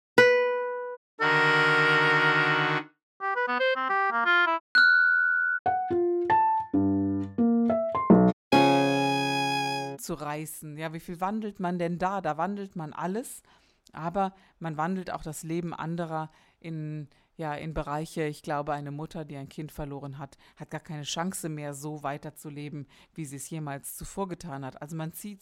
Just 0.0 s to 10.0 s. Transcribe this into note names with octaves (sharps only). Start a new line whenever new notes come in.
B4
D3 D#3 F#4 A#4
G4
B4
B3
C5
C4
G4
A#3
F4
E4
F6 F#6
F#5
F4
A5
G2
A#3
E5
C6
B1
C#3 F3 C#4 F#5 G#5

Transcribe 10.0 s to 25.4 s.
zu reißen, ja, wie viel wandelt man denn da? Da wandelt man alles, aber man wandelt auch das Leben anderer in, ja, in Bereiche, ich glaube, eine Mutter, die ein Kind verloren hat, hat gar keine Chance mehr, so weiterzuleben, wie sie es jemals zuvor getan hat. Also man zieht